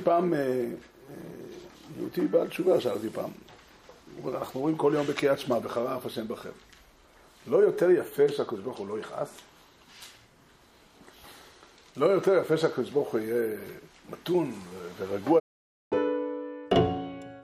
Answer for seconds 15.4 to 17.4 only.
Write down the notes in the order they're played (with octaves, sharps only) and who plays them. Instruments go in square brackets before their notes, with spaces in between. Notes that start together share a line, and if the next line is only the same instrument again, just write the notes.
[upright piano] D4 A4 B4
[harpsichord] B1 F2 [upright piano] C#4 F#5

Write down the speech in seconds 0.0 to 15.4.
פעם, אה, אה, יהודי בעל תשובה, שאל אותי פעם, אנחנו רואים כל יום בקריאת שמע, וחרה אף השם בכם. לא יותר יפה שהקדוש ברוך הוא לא יכעס? לא יותר יפה שהקדוש ברוך הוא יהיה מתון ורגוע